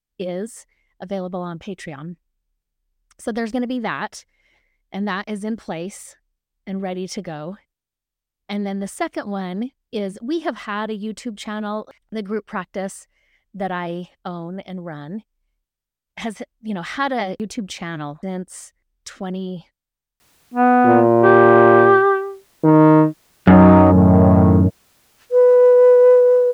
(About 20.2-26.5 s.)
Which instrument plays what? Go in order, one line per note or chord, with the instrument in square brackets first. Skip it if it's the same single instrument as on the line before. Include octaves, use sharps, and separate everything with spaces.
[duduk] B3
[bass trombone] A#2
[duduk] G4
[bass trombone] D#3
[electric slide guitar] F#2 [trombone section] F#3 D#4
[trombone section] A2 D#3
[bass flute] B4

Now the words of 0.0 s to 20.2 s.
is available on Patreon. So there's going to be that, and that is in place and ready to go. And then the second one is we have had a YouTube channel, the group practice that I own and run has, you know, had a YouTube channel since 20